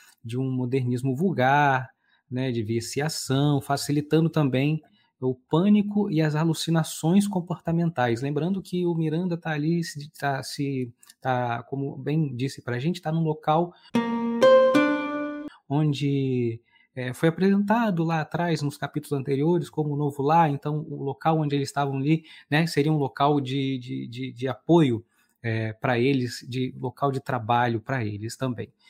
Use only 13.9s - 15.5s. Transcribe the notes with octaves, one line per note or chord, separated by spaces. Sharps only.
A#3
C5
D4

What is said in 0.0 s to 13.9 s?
de um modernismo vulgar, né, de viciação, facilitando também o pânico e as alucinações comportamentais. Lembrando que o Miranda está ali, tá, se, tá, como bem disse para a gente, está num local